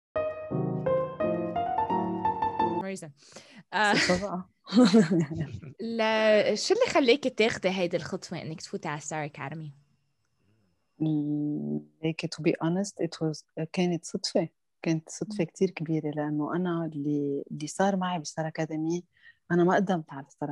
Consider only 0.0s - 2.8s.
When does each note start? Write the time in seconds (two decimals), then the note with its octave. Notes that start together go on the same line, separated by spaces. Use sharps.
0.16 D#5
0.51 C3 D#3 F#3
0.86 C5
1.20 A2 F3 D#5
1.56 F5
1.66 F#5
1.78 A5
1.90 A2 F#3 A#5
2.25 A5
2.42 A5
2.59 A2 F3 A5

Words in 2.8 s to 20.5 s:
reason. uh, لا شو اللي خليكي تاخذي هيدي الخطوة إنك تفوتي على ستار اكاديمي؟ be honest it was كانت صدفة كانت صدفة كتير كبيرة لأنه أنا اللي اللي صار معي بستار أكاديمي أنا ما قدمت على ستار